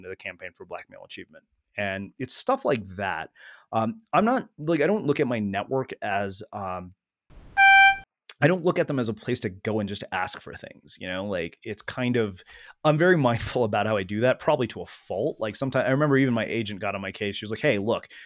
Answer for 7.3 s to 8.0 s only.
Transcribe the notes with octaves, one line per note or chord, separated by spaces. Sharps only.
G5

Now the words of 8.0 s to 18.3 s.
I don't look at them as a place to go and just ask for things, you know, like it's kind of, I'm very mindful about how I do that, probably to a fault. Like sometimes I remember even my agent got on my case. She was like, Hey, look,